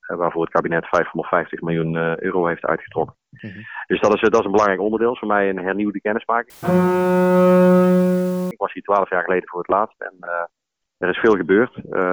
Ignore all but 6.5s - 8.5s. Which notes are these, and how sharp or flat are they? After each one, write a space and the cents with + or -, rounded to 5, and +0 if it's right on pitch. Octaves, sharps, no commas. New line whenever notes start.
F#3 -30